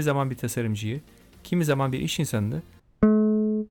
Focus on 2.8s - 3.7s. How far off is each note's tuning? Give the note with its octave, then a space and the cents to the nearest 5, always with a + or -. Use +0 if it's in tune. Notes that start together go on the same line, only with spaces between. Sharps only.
A3 -45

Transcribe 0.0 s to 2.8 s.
zaman bir tasarımcıyı, kimi zaman bir iş insanını,